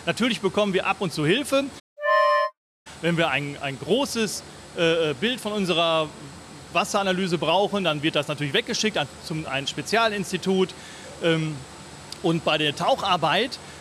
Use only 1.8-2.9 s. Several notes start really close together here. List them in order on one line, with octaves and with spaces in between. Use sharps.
D5 D#5 C6